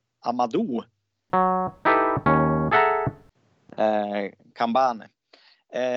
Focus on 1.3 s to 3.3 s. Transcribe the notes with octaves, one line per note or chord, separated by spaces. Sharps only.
F#3
D#4 E4 G4 A4 B4
D#2 C#4
G#4 A4 E5 F#5 A5 A#5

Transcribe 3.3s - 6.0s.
eh, Kambane.